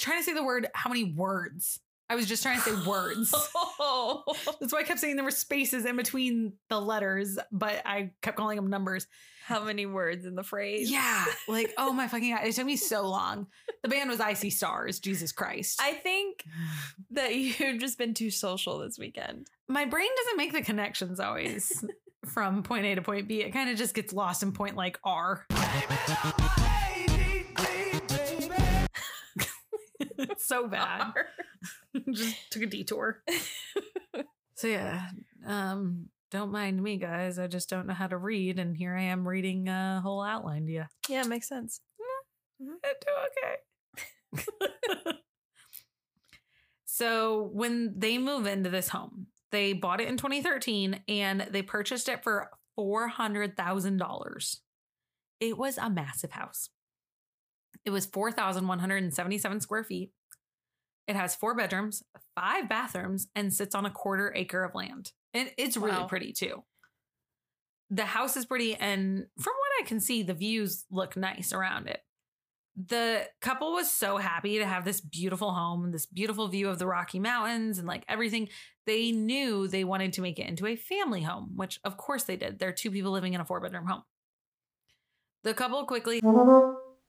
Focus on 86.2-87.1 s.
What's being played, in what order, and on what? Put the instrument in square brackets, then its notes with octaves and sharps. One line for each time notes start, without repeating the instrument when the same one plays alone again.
[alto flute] A3
B3
C4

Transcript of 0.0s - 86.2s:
trying to say the word, how many words? I was just trying to say words. Oh. That's why I kept saying there were spaces in between the letters, but I kept calling them numbers. How many words in the phrase? Yeah. Like, oh my fucking God. It took me so long. The band was Icy Stars. Jesus Christ. I think that you've just been too social this weekend. my brain doesn't make the connections always from point A to point B. It kind of just gets lost in point like R. so bad. just took a detour. so yeah, um, don't mind me, guys. I just don't know how to read, and here I am reading a whole outline to you. Yeah, makes sense. I do okay. so when they move into this home, they bought it in 2013 and they purchased it for $400,000. It was a massive house. It was 4,177 square feet. It has four bedrooms, five bathrooms, and sits on a quarter acre of land. And it's really pretty too. The house is pretty, and from what I can see, the views look nice around it. The couple was so happy to have this beautiful home, this beautiful view of the Rocky Mountains, and like everything. They knew they wanted to make it into a family home, which of course they did. They're two people living in a four bedroom home. The couple quickly